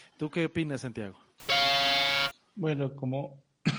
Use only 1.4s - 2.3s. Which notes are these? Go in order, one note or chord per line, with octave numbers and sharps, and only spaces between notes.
C#5 F5